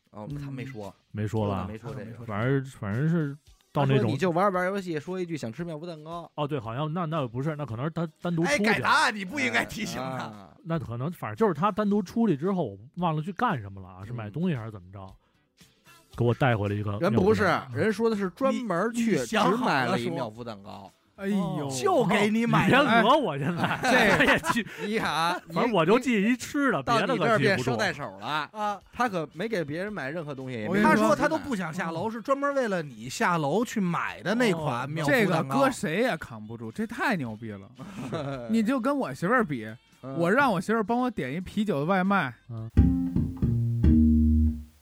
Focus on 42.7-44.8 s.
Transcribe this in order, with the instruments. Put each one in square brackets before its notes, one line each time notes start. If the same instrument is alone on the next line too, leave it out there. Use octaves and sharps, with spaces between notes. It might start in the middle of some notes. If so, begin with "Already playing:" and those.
[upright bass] F3 C4
F2
A#2
D#2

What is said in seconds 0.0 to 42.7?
哦，他没说，没说吧？没说这个。反正反正是到那种你就玩玩游戏，说一句想吃妙芙蛋糕，哦，对，好像那那不是，那可能是他单独哎，出去改答。案你不应该提醒他。啊那可能反正就是他单独出去之后，我忘了去干什么了啊？是买嗯东西还是怎么着？给我带回来一个人不是人说的是专门去只买了一说妙芙蛋糕。哎呦，哦就给你买别讹我，现在 这也记，你看，反正我就记一吃的，到别的你这儿变可记不住。捎带手了。啊！他可没给别人买任何东西，我跟他说他都不想下楼，是专门为了你下楼去买的那款妙这个搁谁也扛不住，这太牛逼了。你就跟我媳妇儿比，嗯我让我媳妇儿帮我点一啤酒的外卖，